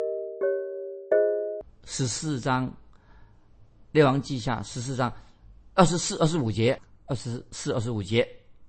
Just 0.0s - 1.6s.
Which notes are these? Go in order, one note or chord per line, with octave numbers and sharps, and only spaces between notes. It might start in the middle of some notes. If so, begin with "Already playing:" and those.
Already playing: G4 A#4 D#5
G4 C#5
F4 G#4 C5 D#5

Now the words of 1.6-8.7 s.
十四章，《列王记下》十四章二十四、二十五节，二十四、二十五节。